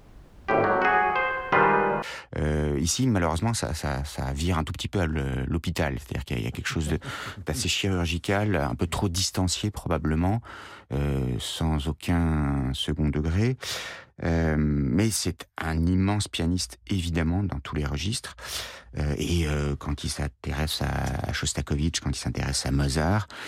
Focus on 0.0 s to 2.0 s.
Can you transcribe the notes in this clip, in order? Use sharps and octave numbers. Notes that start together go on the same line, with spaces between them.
G#1 A2 G4
F#3
F#4 G#4
C5
D#3 G3 G#3 F4 B4 C5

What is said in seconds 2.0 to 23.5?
Euh, ici, malheureusement, ça, ça, ça vire un tout petit peu à l'hôpital. C'est-à-dire qu'il y y a quelque chose d'assez chirurgical, un peu trop distancié probablement, euh, sans aucun second degré. Euh, mais c'est un immense pianiste, évidemment, dans tous les registres. Euh, et euh, quand il s'intéresse à, Shostakovich, quand il s'intéresse à Mozart,